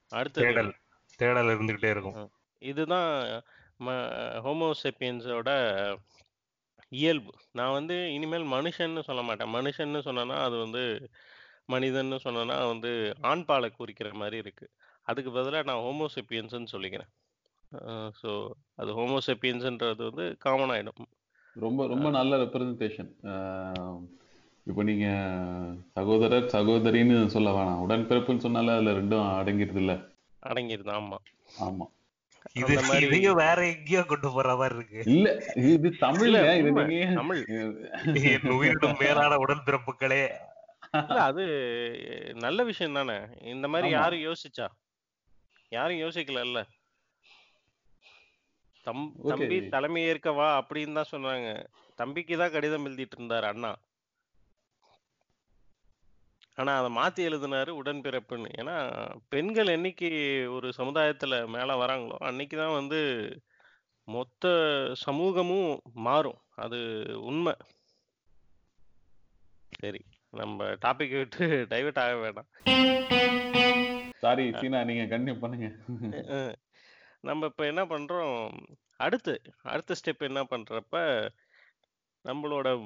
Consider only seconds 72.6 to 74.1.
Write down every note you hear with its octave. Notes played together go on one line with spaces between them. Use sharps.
C4
B3
B3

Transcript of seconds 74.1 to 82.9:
சாரி சீனா நீங்க கண்டினியூ பண்ணுங்க. நம்ம இப்ப என்ன பண்றோம்? அடுத்து அடுத்த ஸ்டெப் என்ன பண்றப்ப நம்மளோட